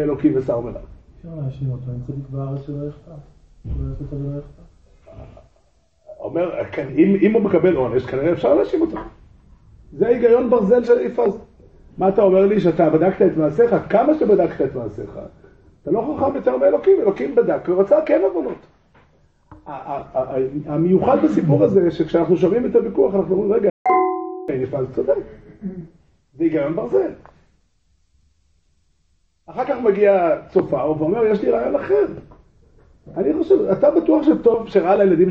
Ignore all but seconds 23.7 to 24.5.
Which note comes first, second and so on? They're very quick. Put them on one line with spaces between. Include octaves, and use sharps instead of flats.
F#5 F#4 E4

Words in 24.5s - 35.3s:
אליפז צודק. זה היגיון ברזל. אחר כך מגיע צופר ואומר, יש לי רעיון אחר. אני חושב, אתה בטוח שטוב, שרע לילדים